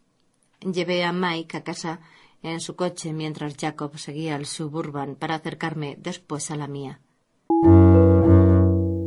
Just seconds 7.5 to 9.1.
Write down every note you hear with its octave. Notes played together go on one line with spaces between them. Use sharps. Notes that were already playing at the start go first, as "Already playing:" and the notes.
Already playing: E4 G#5
F#2 E4
B4
F#2 E4